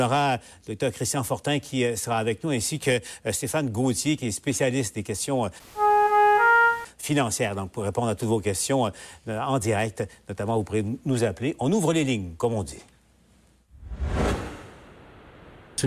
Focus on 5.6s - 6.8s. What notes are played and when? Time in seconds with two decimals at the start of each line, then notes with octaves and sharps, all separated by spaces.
5.78 G#4
6.08 G#4
6.39 A#4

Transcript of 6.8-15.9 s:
financières. Donc pour répondre à toutes vos questions en direct, notamment vous pourrez nous appeler. On ouvre les lignes, comme on dit. C'est